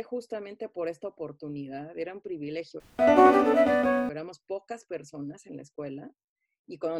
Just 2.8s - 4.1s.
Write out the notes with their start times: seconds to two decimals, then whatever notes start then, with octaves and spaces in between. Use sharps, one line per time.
2.99 B3 E5
3.07 D4
3.16 C#4 F#4
3.25 B3
3.33 G4
3.45 A4
3.55 E5
3.66 B3 D5
3.83 B3 C#5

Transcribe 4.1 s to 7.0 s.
éramos pocas personas en la escuela y cuando